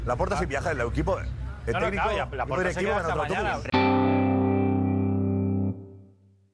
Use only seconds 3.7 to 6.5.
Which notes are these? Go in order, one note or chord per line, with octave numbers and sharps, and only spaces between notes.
G2 C4 D4 G4 A5